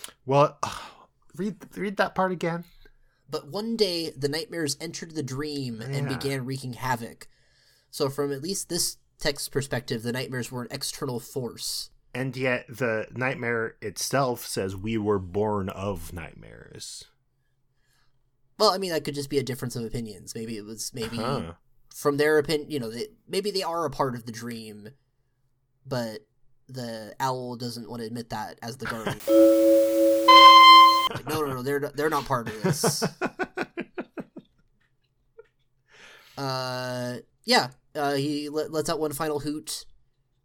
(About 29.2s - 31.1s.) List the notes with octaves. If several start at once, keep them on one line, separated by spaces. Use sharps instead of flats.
E4 C#5
C6